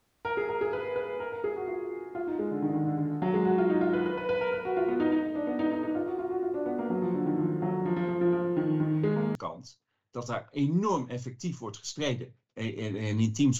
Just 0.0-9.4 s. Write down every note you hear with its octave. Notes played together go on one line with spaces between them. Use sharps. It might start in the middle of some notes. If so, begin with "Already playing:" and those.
A#4
G#4
A#4
G#4
B4
B4
A#4
A#4
G#4
F#4
F4
F4
D#4
G#3
D3
D#3
D3
D#3
D3
D3
F#3
G#3
F#4
F4
D#4
F4
B4
B4
B4
B4
A#4
B4
F#4
F4
B3
D#4
D#4
D4
B3
D#4
D#4
D#4
F4
F#4
F4
F#4
F4
D4
B3
A#3
F#3
F3
D3
D#3
F3
F#3
F3
F3
F3
F3
F3
D#3
D#3
G#3
A#3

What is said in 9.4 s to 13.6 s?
kant dat daar enorm effectief wordt gestreden en in teams